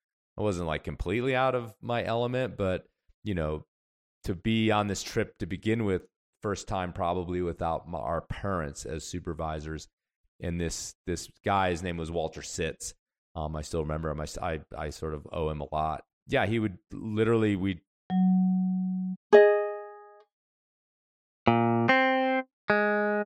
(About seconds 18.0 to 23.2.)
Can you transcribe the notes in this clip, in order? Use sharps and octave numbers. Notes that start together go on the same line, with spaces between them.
F#3
G#4 D#5
A#2
C4
G#3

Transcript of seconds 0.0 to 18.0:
I wasn't like completely out of my element. But you know, to be on this trip to begin with, first time probably without my, our parents as supervisors. And this this guy, his name was Walter Sitz. Um, I still remember him. I, I, I sort of owe him a lot. Yeah, he would literally we.